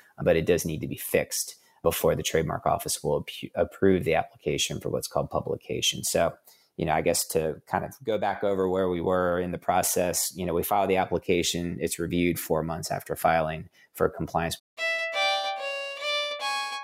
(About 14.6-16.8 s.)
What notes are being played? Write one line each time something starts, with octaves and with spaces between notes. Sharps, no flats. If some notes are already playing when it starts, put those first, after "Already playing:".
E5
D5 G5
C#5
D5
G#5 C#6